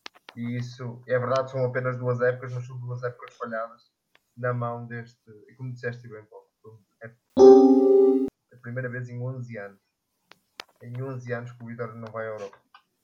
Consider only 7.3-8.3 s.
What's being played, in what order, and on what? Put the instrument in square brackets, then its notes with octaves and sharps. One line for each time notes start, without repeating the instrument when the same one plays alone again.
[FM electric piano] C4 C#4 G4 G#4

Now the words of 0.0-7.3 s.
E isso é verdade, são apenas duas épocas, mas são duas épocas falhadas na mão deste. E como disseste bem, Paulo, é